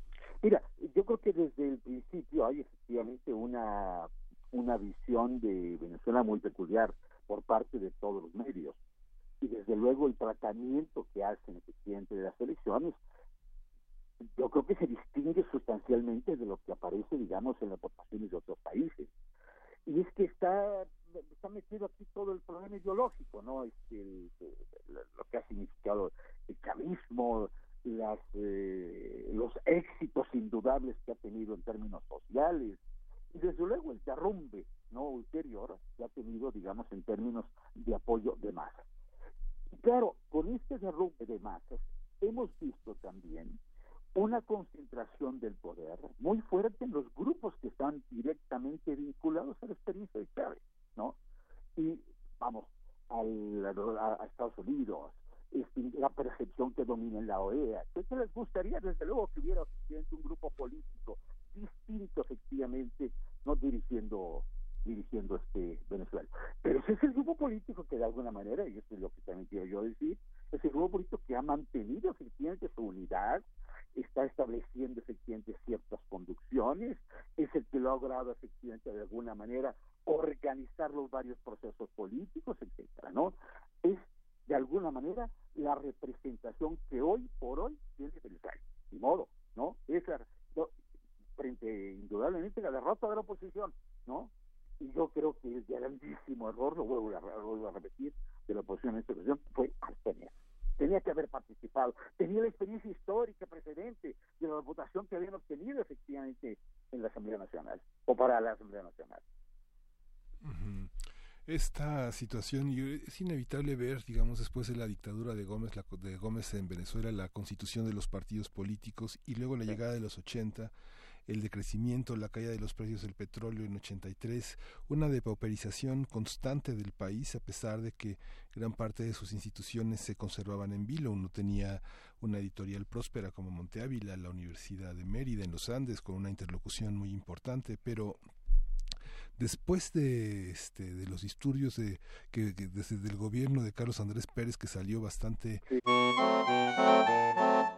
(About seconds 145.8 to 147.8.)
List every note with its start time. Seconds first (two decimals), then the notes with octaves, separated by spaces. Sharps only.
145.86 B2 C#6
146.17 F#3 A3 C4 C6
146.46 B2 G5
146.67 F#5
146.77 F#3 A3 C4
146.86 G5
147.06 A#2 A5
147.36 F#3 A3 C4 A5